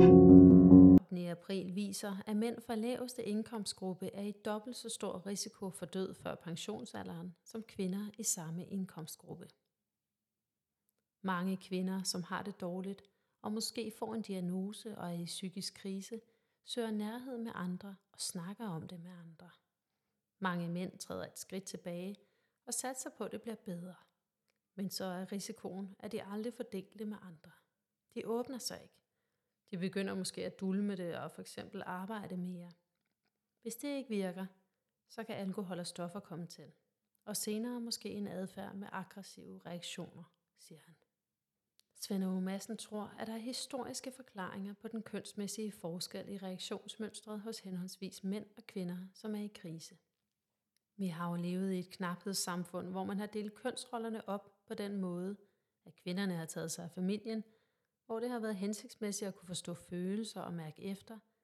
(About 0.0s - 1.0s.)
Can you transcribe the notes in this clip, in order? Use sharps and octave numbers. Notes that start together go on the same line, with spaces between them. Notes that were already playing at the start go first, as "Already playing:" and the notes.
Already playing: C#2 F3 F#4
F#2
F#2
F#2
F#2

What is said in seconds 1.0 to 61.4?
i april viser, at mænd fra laveste indkomstgruppe er i dobbelt så stor risiko for død før pensionsalderen som kvinder i samme indkomstgruppe. Mange kvinder, som har det dårligt og måske får en diagnose og er i psykisk krise, søger nærhed med andre og snakker om det med andre. Mange mænd træder et skridt tilbage og satser på, at det bliver bedre. Men så er risikoen, at de aldrig får delt det med andre. De åbner sig ikke. De begynder måske at dulme det og for eksempel arbejde mere. Hvis det ikke virker, så kan alkohol og stoffer komme til. Og senere måske en adfærd med aggressive reaktioner, siger han. Svend Aage Madsen tror, at der er historiske forklaringer på den kønsmæssige forskel i reaktionsmønstret hos henholdsvis mænd og kvinder, som er i krise. Vi har jo levet i et knaphedssamfund, hvor man har delt kønsrollerne op på den måde, at kvinderne har taget sig af familien, hvor det har været hensigtsmæssigt at kunne forstå følelser og mærke efter,